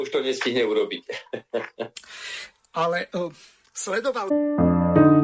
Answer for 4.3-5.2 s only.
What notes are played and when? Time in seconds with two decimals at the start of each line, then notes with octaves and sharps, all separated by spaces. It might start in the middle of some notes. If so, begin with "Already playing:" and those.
Already playing: D4
4.58 F2
4.95 D3 D#4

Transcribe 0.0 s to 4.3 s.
už to nestihne urobiť. Ale Sledoval